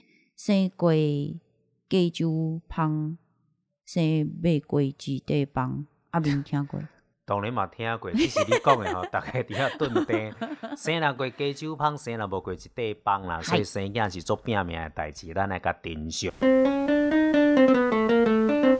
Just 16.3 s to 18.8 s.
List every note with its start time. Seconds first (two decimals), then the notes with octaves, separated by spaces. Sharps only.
16.43 C4
16.65 C#4
16.88 D4
17.11 D#4
17.34 D4
17.57 C4
17.68 C4
17.74 B3
17.92 A3
18.09 A#3
18.26 A3
18.49 D4
18.63 C4